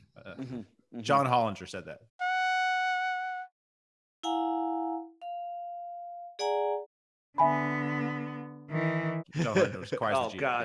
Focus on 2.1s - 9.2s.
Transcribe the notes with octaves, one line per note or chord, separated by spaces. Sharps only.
F#5
E4 F5 F#5 G#5 A#5
F5
G#4 D5 F#5 G#5 A#5
D3 B3 E5 G#5 B5
D#3 E3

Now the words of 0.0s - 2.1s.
Uh, Mhm, mhm. John Hollinger said that.